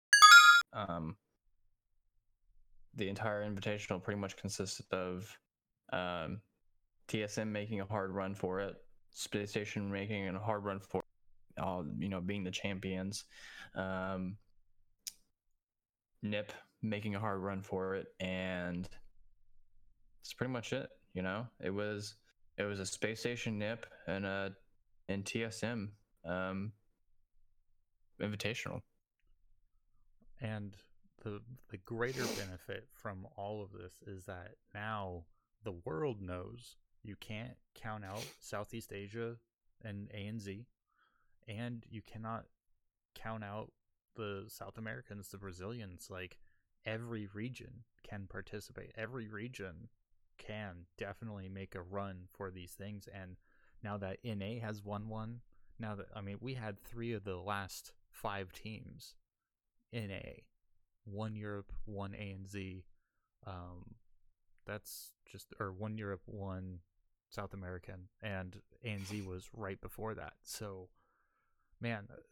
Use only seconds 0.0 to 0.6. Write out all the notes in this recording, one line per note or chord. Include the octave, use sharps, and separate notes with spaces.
G#6
D#6
F6